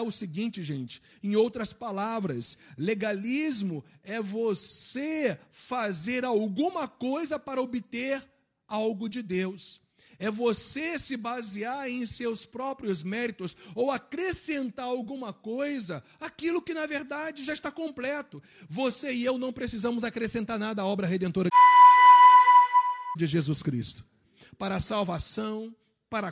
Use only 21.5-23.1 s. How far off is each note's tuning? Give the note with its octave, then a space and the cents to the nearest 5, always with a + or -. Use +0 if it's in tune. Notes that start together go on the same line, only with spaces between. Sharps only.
B5 +10